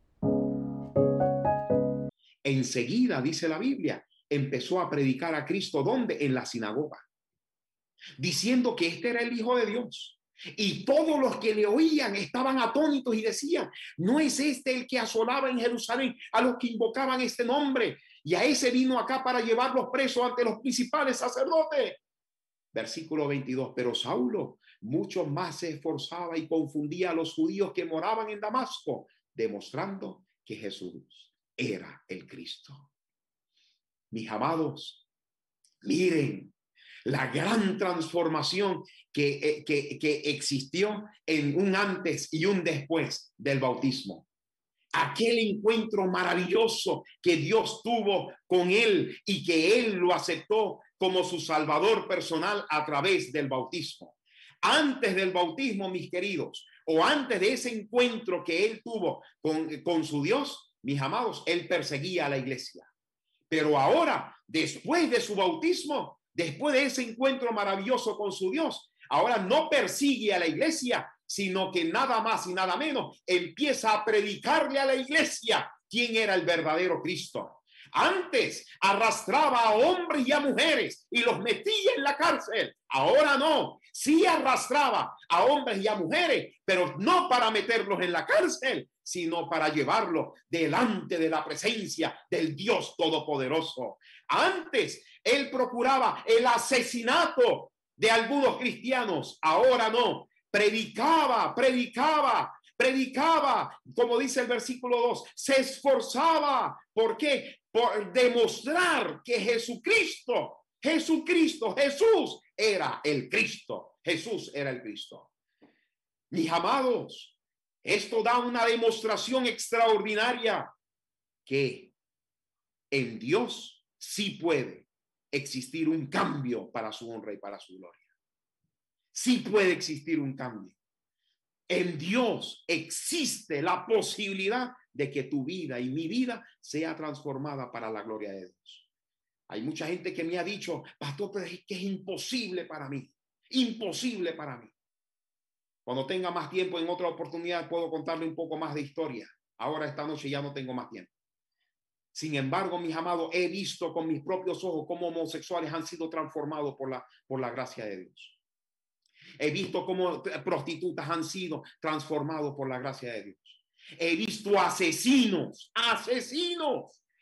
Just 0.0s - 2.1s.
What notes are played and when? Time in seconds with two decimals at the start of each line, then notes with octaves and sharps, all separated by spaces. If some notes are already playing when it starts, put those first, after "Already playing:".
0.22 C#2 C#3 B3
0.96 C#2 C#3 B3 G#4 C#5
1.20 C#5 F#5
1.45 D#5 G#5
1.70 C#2 C#3 B3 B4 D#5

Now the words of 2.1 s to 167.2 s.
Enseguida, dice la Biblia, empezó a predicar a Cristo, ¿dónde? En la sinagoga, diciendo que este era el Hijo de Dios. Y todos los que le oían estaban atónitos y decían, ¿no es este el que asolaba en Jerusalén a los que invocaban este nombre? Y a ese vino acá para llevarlos presos ante los principales sacerdotes. Versículo 22, pero Saulo mucho más se esforzaba y confundía a los judíos que moraban en Damasco, demostrando que Jesús era el Cristo. Mis amados, miren la gran transformación que, que, que existió en un antes y un después del bautismo aquel encuentro maravilloso que Dios tuvo con él y que él lo aceptó como su salvador personal a través del bautismo. Antes del bautismo, mis queridos, o antes de ese encuentro que él tuvo con, con su Dios, mis amados, él perseguía a la iglesia. Pero ahora, después de su bautismo, después de ese encuentro maravilloso con su Dios, ahora no persigue a la iglesia, sino que nada más y nada menos empieza a predicarle a la iglesia quién era el verdadero Cristo. Antes arrastraba a hombres y a mujeres y los metía en la cárcel. Ahora no, sí arrastraba a hombres y a mujeres, pero no para meterlos en la cárcel, sino para llevarlos delante de la presencia del Dios Todopoderoso. Antes él procuraba el asesinato de algunos cristianos, ahora no, predicaba, predicaba, predicaba, como dice el versículo 2, se esforzaba. ¿Por qué? por demostrar que Jesucristo, Jesucristo, Jesús era el Cristo. Jesús era el Cristo. Mis amados, esto da una demostración extraordinaria que en Dios sí puede existir un cambio para su honra y para su gloria. Sí puede existir un cambio. En Dios existe la posibilidad de que tu vida y mi vida sea transformada para la gloria de Dios. Hay mucha gente que me ha dicho, pastor, pero es que es imposible para mí, imposible para mí. Cuando tenga más tiempo en otra oportunidad puedo contarle un poco más de historia. Ahora esta noche ya no tengo más tiempo. Sin embargo, mis amados, he visto con mis propios ojos cómo homosexuales han sido transformados por la, por la gracia de Dios. He visto cómo prostitutas han sido transformados por la gracia de Dios. He visto asesinos, asesinos,